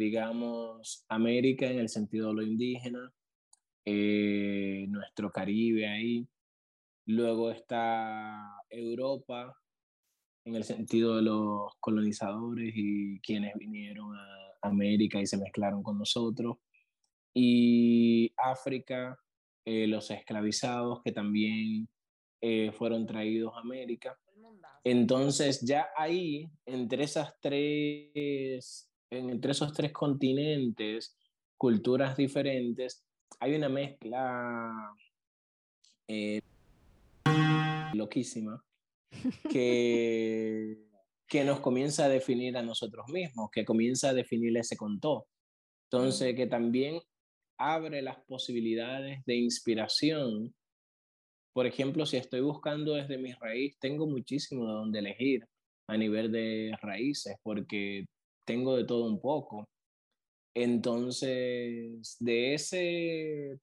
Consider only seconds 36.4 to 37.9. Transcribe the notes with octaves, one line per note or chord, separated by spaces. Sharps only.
D#3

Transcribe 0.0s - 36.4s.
digamos, América en el sentido de lo indígena, eh, nuestro Caribe ahí. Luego está Europa, en el sentido de los colonizadores y quienes vinieron a América y se mezclaron con nosotros. Y África, eh, los esclavizados que también eh, fueron traídos a América. Entonces ya ahí, entre esas tres, entre esos tres continentes, culturas diferentes, hay una mezcla eh,